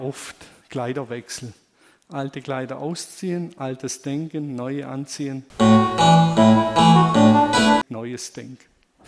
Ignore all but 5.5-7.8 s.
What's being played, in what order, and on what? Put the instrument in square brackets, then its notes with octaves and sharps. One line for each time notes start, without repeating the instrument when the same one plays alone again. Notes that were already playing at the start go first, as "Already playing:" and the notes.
[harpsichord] A2 [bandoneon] F#4
[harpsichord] E3 D4
[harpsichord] A2 [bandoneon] E4
[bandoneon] E4
[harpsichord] E3 A3 [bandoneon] E4
[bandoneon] F#4
[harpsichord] A2 [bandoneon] D4
[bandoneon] D4
[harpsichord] A3 E4 B4 [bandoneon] B3
[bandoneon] D4